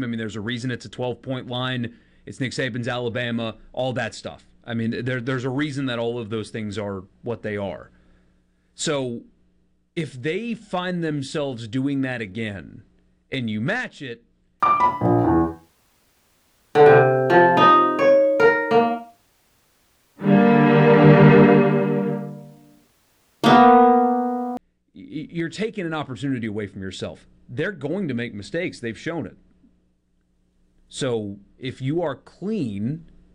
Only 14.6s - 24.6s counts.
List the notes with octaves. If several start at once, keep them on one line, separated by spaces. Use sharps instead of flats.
D6
B5
A#1
E2
D3
C3
F3
D#4
C#5
A#4
A#3
D3 G3 A#3
A#3 B3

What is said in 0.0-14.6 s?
I mean, there's a reason it's a 12 point line. It's Nick Saban's Alabama, all that stuff. I mean, there, there's a reason that all of those things are what they are. So if they find themselves doing that again and you match it,